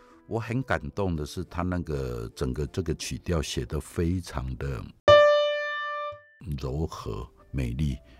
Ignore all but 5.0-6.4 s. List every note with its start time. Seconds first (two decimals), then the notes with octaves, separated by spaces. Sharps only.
5.08 D5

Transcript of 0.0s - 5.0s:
我很感动的是，他那个整个这个曲调写得非常的